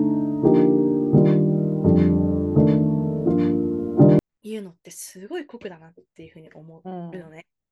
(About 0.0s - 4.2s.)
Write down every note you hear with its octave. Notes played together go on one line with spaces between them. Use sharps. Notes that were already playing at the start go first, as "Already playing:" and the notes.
Already playing: D3 A3 D#4
D3 F3 A#3 D#4 G4
D#3 G3 D4 F4
F2 D3 G3
D#3 A3 D4
G2 F3 A#3 F4
D#3 G3 D4 F4